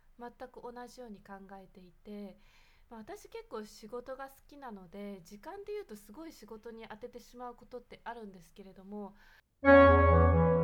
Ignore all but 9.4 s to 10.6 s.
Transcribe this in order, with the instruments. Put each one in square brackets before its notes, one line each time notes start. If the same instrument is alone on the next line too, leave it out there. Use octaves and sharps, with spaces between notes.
[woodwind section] E2 C#4 C#5
E2
E3
E3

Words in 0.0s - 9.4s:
全く同じように考えていて、まあ、私結構仕事が好きなので時間でいうとすごい仕事に当ててしまうことってあるんですけれども、